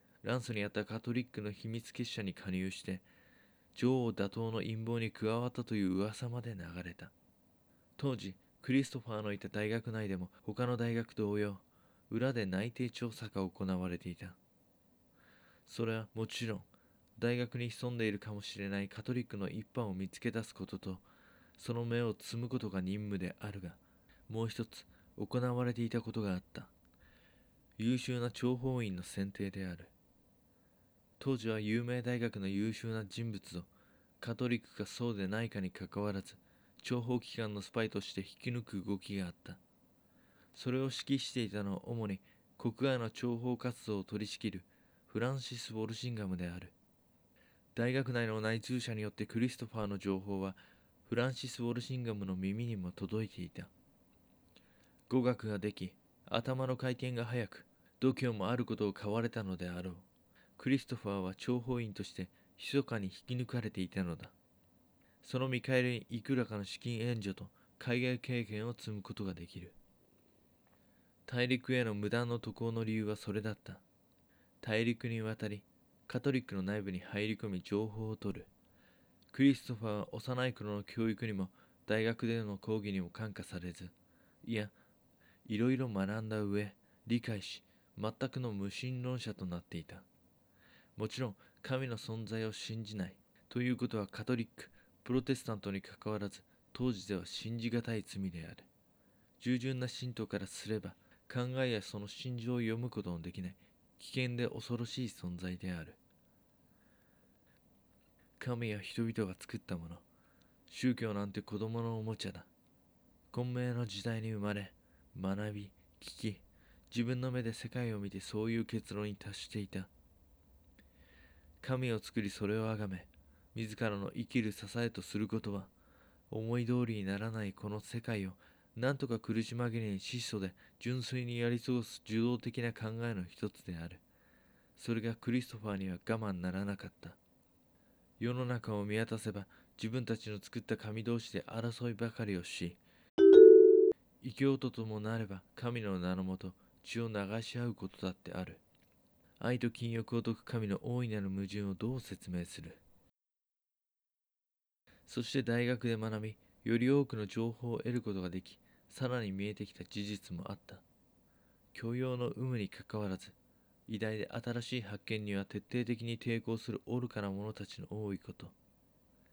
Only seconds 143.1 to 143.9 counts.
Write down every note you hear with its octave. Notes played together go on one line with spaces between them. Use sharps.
E4 G4
F#4 A4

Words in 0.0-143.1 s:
ランスにあったカトリックの秘密結社に加入して女王打倒の陰謀に加わったという噂まで流れた。当時クリストファーのいた大学内でも他の大学同様裏で内定調査が行われていた。それはもちろん大学に潜んでいるかもしれないカトリックの一派を見つけ出すこととその目を摘むことが任務であるがもう一つ行われていたことがあった。優秀な諜報員の選定である。当時は有名大学の優秀な人物とカトリックかそうでないかにかかわらず諜報機関のスパイとして引き抜く動きがあった。それを指揮していたのは主に国外の諜報活動を取り仕切るフランシス・ウォルシンガムである。大学内の内通者によってクリストファーの情報はフランシス・ウォルシンガムの耳にも届いていた。語学ができ頭の回転が速く度胸もあることを買われたのであろう。クリストファーは諜報員として密かに引き抜かれていたのだ。その見返りにいくらかの資金援助と海外経験を積むことができる。大陸への無断の渡航の理由はそれだった。大陸に渡りカトリックの内部に入り込み情報を取る。クリストファーは幼い頃の教育にも大学での講義にも感化されずいやいろいろ学んだ上理解し全くの無神論者となっていた。もちろん神の存在を信じないということはカトリックプロテスタントにかかわらず当時では信じがたい罪である。従順な信徒からすれば考えやその心情を読むことのできない危険で恐ろしい存在である。神や人々が作ったもの宗教なんて子供のおもちゃだ。混迷の時代に生まれ学び聞き自分の目で世界を見てそういう結論に達していた。神を作りそれを崇め自らの生きる支えとすることは思い通りにならないこの世界を何とか苦し紛れに質素で純粋にやり過ごす受動的な考えの一つである。それがクリストファーには我慢ならなかった。世の中を見渡せば自分たちの作った神同士で争いばかりをし